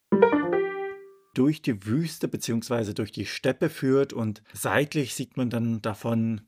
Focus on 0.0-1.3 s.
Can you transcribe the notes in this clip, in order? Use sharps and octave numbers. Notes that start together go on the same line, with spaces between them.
G3
A#4
D4
F3
G4